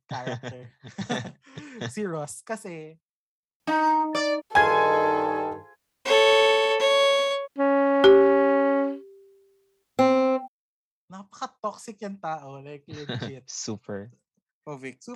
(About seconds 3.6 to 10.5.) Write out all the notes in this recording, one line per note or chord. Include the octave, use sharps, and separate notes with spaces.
D#4
D5
G2 D#3 F4 G#4 A4 C5 G#5 G#6
A4 C#5
C#5
C#4
G4
C4